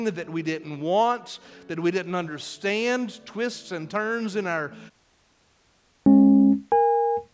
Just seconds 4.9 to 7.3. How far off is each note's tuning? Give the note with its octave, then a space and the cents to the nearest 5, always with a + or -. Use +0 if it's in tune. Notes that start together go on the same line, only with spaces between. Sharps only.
G#3 +0 C#4 -30
A#4 +0 G#5 -30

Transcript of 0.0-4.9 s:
that we didn't want, that we didn't understand, twists and turns in our